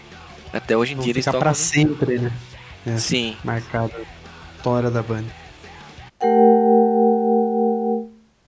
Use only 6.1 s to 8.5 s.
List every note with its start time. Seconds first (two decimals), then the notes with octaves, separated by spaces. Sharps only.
6.21 A3 G4 A#4 F#5 G5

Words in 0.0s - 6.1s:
até hoje em dia eles tocam. pra sempre, né? É, Sim. Marcado história da banda.